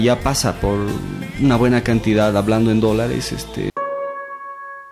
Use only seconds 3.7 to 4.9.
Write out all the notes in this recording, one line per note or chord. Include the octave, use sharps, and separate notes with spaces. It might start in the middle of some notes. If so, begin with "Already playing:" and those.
C#5